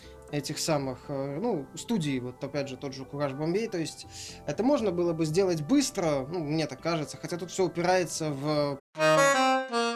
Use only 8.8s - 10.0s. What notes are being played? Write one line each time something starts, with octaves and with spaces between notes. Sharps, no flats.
D#3 D#4
C#4
C4
A#3